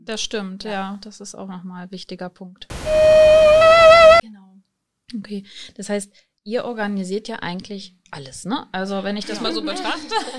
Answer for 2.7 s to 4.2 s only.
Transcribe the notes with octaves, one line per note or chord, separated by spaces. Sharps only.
D#5
E5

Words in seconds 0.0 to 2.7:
Das stimmt, ja. ja. Das ist auch nochmal ein wichtiger Punkt.